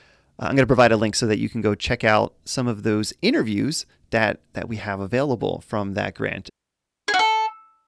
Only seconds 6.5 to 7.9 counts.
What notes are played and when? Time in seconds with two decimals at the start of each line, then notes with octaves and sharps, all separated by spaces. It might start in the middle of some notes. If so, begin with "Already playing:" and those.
7.08 G#4
7.14 F#4
7.19 A4